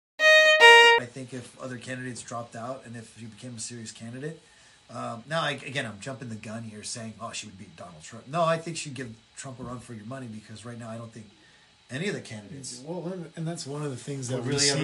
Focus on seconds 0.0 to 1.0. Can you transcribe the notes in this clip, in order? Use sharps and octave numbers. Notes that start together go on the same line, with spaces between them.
D#5
A#4